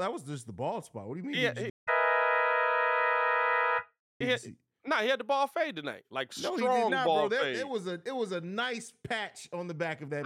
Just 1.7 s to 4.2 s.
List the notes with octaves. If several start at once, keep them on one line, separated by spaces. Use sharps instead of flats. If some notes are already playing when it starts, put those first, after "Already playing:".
A#4 B4 D#5 E5 G#5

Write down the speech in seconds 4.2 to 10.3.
he, nah, he had the ball fade tonight, like no, strong he did not, ball bro. fade. it was a it was a nice patch on the back of that.